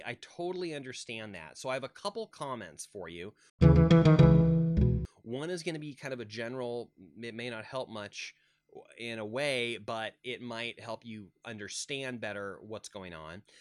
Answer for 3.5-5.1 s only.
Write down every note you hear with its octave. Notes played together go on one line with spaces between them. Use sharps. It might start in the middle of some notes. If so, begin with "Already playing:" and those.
D#2 C#3 E3
E3
E3
D#3
C#2 C#3 E3
C#2 B2